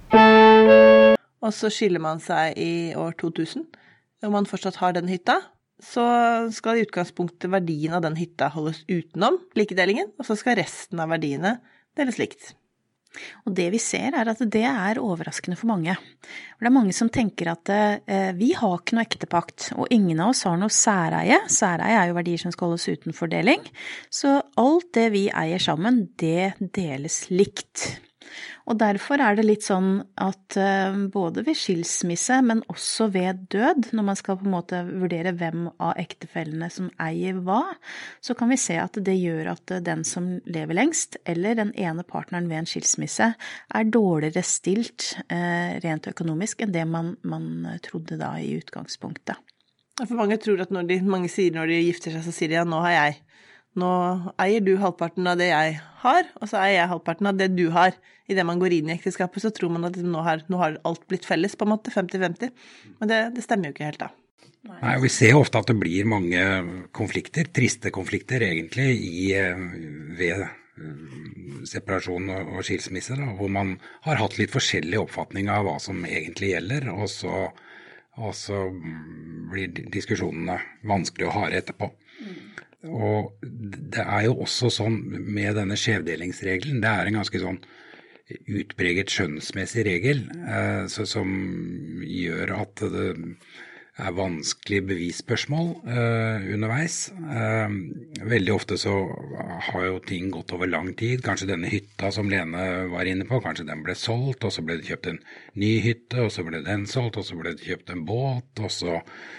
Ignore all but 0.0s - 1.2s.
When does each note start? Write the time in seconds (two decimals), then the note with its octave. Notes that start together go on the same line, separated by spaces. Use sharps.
0.13 A3 A4
0.68 C#5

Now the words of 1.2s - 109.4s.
og så skiller man seg i år 2000, og man fortsatt har den hytta, så skal i utgangspunktet verdien av den hytta holdes utenom likedelingen, og så skal resten av verdiene deles likt. Og det vi ser er at det er overraskende for mange. For det er mange som tenker at eh, vi har ikke noe ektepakt, og ingen av oss har noe særeie. Særeie er jo verdier som skal holdes uten fordeling. Så alt det vi eier sammen, det deles likt. Og derfor er det litt sånn at eh, både ved skilsmisse, men også ved død, når man skal på en måte vurdere hvem av ektefellene som eier hva, så kan vi se at det gjør at den som lever lengst, eller den ene partneren ved en skilsmisse, er dårligere stilt eh, rent økonomisk enn det man, man trodde da i utgangspunktet. For mange tror at når de, mange sier når de gifter seg, så sier de ja, nå har jeg nå eier du halvparten av det jeg har, og så eier jeg halvparten av det du har. Idet man går inn i ekteskapet, så tror man at nå har, nå har alt blitt felles, på en måte. 50-50. Men det, det, stemmer jo ikke helt, da. Nei, og Vi ser ofte at det blir mange konflikter, triste konflikter egentlig, i, eh, ved eh, separasjon og skilsmisse, da, hvor man har hatt litt forskjellig oppfatning av hva som egentlig gjelder, og så, og så blir diskusjonene vanskelig å harde etterpå. Mm. Og det er jo også sånn med denne skjevdelingsregelen, det er en ganske sånn utpreget skjønnsmessig regel eh, så, som gjør at det er vanskelig bevisspørsmål eh, underveis. Eh, veldig ofte så har jo ting gått over lang tid. Kanskje denne hytta som Lene var inne på, kanskje den ble solgt, og så ble det kjøpt en ny hytte, og så ble den solgt, og så ble det kjøpt en båt, og så